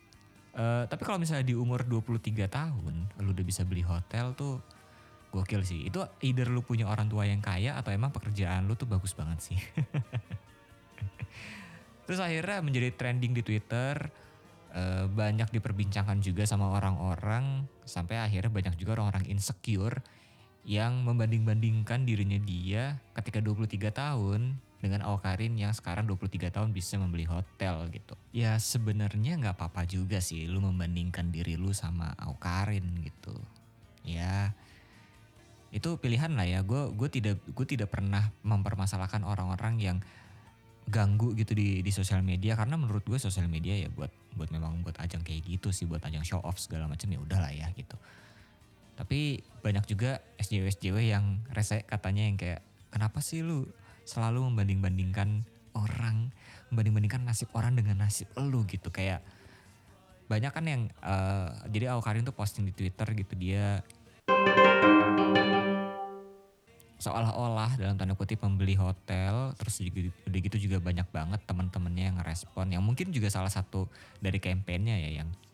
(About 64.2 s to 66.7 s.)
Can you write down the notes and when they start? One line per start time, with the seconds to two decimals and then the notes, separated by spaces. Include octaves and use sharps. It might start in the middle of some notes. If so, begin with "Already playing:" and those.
64.28 G3 C5
64.46 G3 D5
64.57 C5
64.64 G3 A#4
64.82 G#2 C5
65.00 G#2
65.18 G3
65.35 G3 D5
65.53 G3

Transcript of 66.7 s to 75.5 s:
seolah-olah dalam tanda kutip membeli hotel terus juga, udah gitu juga banyak banget teman-temannya yang ngerespon yang mungkin juga salah satu dari kampanyenya ya yang